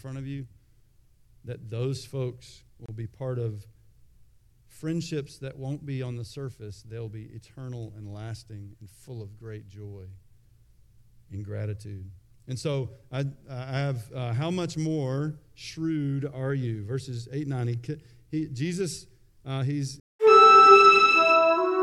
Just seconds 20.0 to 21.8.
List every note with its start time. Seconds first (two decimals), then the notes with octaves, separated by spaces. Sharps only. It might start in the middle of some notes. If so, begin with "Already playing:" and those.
20.20 A4
20.28 G4 E6
21.13 E4
21.57 F#4